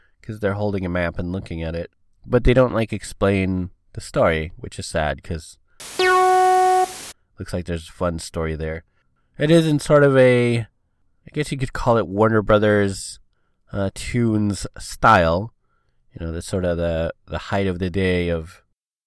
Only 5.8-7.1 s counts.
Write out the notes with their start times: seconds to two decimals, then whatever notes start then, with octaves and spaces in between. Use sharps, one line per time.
5.99 F#4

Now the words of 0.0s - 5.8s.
because they're holding a map and looking at it, but they don't like explain the story, which is sad because